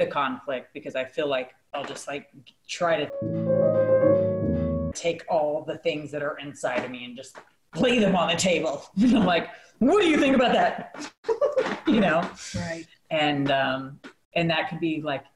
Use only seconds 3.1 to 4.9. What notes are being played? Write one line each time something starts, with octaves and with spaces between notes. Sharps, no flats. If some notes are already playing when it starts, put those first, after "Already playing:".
Already playing: C#5
A2 E3 A3
C5
C#5
A2 G#3 D#5
C5
C5
G#2 D#3 F#3 A3 C#5
E2 D#3 A3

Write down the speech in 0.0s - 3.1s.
the conflict because I feel like I'll just like try to